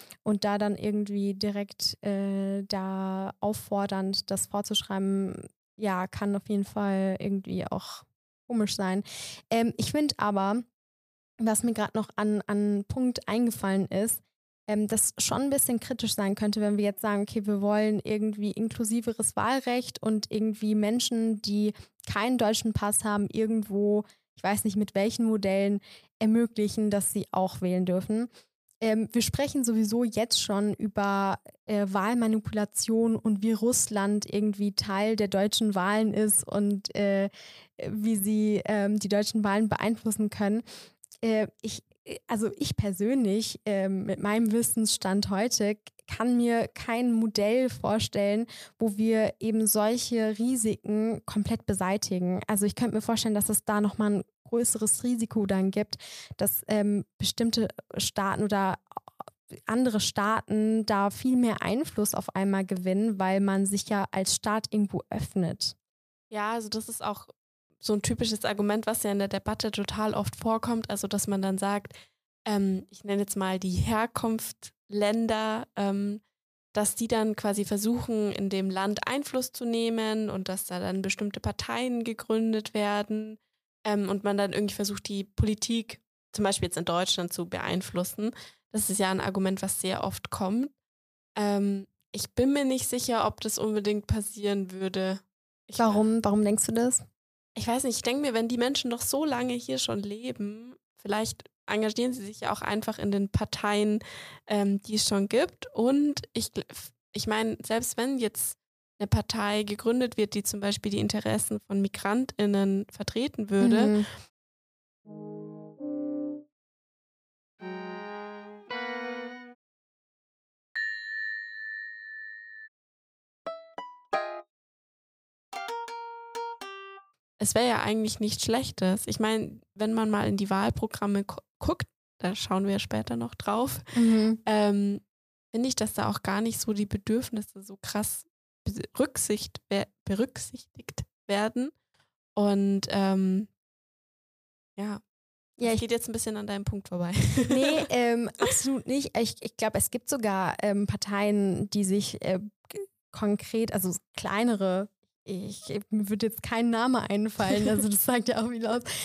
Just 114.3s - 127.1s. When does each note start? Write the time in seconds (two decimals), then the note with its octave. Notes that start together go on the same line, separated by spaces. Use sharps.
115.07 D#3 G#3
115.79 C3 C4 D4
117.61 F#3 G#3 G5 A#5
118.00 G#4
118.71 A#3 B3 B4 F#5 A#6
120.76 A6 A#6
123.46 E5
123.78 B5
124.13 F4 G#4 D#5 E5 G5
125.53 G4 F5
125.68 A#4
125.88 A#4
126.35 A#4
126.61 G4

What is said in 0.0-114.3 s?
Und da dann irgendwie direkt äh, da auffordernd das vorzuschreiben, ja, kann auf jeden Fall irgendwie auch komisch sein. Ähm, ich finde aber, was mir gerade noch an, an Punkt eingefallen ist, ähm, das schon ein bisschen kritisch sein könnte, wenn wir jetzt sagen, okay, wir wollen irgendwie inklusiveres Wahlrecht und irgendwie Menschen, die keinen deutschen Pass haben, irgendwo, ich weiß nicht mit welchen Modellen, ermöglichen, dass sie auch wählen dürfen. Ähm, wir sprechen sowieso jetzt schon über äh, Wahlmanipulation und wie Russland irgendwie Teil der deutschen Wahlen ist und äh, wie sie ähm, die deutschen Wahlen beeinflussen können. Äh, ich also ich persönlich ähm, mit meinem Wissensstand heute kann mir kein Modell vorstellen, wo wir eben solche Risiken komplett beseitigen. Also ich könnte mir vorstellen, dass es da nochmal ein größeres Risiko dann gibt, dass ähm, bestimmte Staaten oder andere Staaten da viel mehr Einfluss auf einmal gewinnen, weil man sich ja als Staat irgendwo öffnet. Ja, also das ist auch so ein typisches Argument, was ja in der Debatte total oft vorkommt, also dass man dann sagt, ähm, ich nenne jetzt mal die Herkunftsländer, ähm, dass die dann quasi versuchen, in dem Land Einfluss zu nehmen und dass da dann bestimmte Parteien gegründet werden ähm, und man dann irgendwie versucht, die Politik zum Beispiel jetzt in Deutschland zu beeinflussen. Das ist ja ein Argument, was sehr oft kommt. Ähm, ich bin mir nicht sicher, ob das unbedingt passieren würde. Ich warum, warum denkst du das? Ich weiß nicht, ich denke mir, wenn die Menschen doch so lange hier schon leben, vielleicht engagieren sie sich ja auch einfach in den Parteien, ähm, die es schon gibt. Und ich, ich meine, selbst wenn jetzt eine Partei gegründet wird, die zum Beispiel die Interessen von MigrantInnen vertreten würde, mhm.